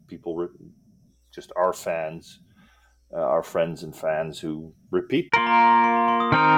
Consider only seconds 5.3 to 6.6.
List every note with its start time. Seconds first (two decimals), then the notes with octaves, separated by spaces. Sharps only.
5.33 A#3 F4 A#4 C6
5.47 A#5
5.59 C6
5.71 A#5
5.84 C6
5.96 A#5
6.08 C6
6.20 D#6
6.32 D#3 C4 D#4 A#4 F6